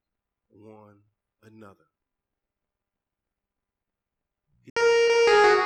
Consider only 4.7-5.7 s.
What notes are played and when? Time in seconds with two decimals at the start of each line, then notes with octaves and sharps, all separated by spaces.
4.76 A#4
5.10 A#4
5.27 G#4
5.44 F#4